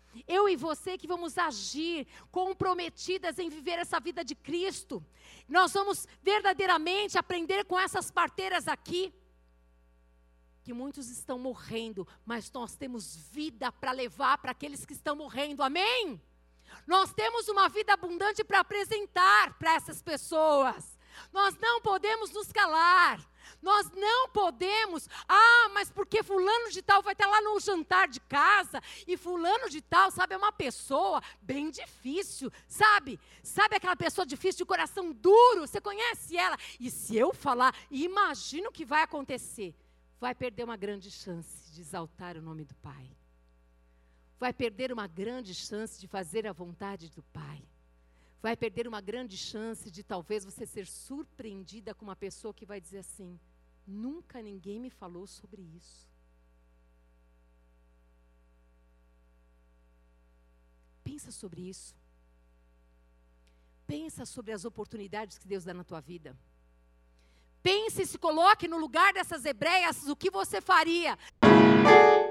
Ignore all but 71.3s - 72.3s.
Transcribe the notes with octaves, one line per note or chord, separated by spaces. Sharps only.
G#1 A#2 C#3 E4
F#4 G#4 A4 D5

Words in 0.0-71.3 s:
Eu e você que vamos agir comprometidas em viver essa vida de Cristo. Nós vamos verdadeiramente aprender com essas parteiras aqui. Que muitos estão morrendo, mas nós temos vida para levar para aqueles que estão morrendo. Amém? Nós temos uma vida abundante para apresentar para essas pessoas. Nós não podemos nos calar. Nós não podemos, ah, mas porque fulano de tal vai estar lá no jantar de casa e fulano de tal, sabe, é uma pessoa bem difícil, sabe? Sabe aquela pessoa difícil de coração duro, você conhece ela? E se eu falar, imagina o que vai acontecer. Vai perder uma grande chance de exaltar o nome do Pai. Vai perder uma grande chance de fazer a vontade do Pai vai perder uma grande chance de talvez você ser surpreendida com uma pessoa que vai dizer assim: nunca ninguém me falou sobre isso. Pensa sobre isso. Pensa sobre as oportunidades que Deus dá na tua vida. Pense e se coloque no lugar dessas hebreias, o que você faria?